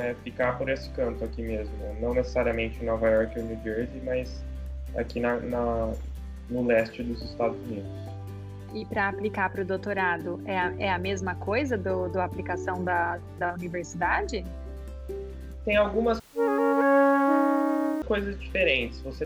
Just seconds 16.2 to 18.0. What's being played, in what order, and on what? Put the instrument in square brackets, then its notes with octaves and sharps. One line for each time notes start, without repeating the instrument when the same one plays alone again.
[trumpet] C#4 [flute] A#4
[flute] G#4
A#4
A#4
C#5
D#4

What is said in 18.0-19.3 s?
coisas diferentes. Você